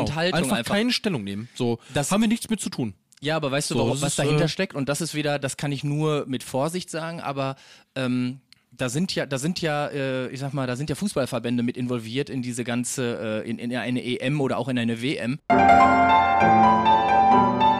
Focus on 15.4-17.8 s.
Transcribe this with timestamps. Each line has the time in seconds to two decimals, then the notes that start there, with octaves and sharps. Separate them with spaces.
15.50 F2 C3 G3 F5
15.59 G5
15.69 F5
15.80 C6
16.09 A5
16.40 A2 F3 G5
16.63 B5
16.85 A5
17.08 G5
17.31 B2 G3 B5
17.60 A5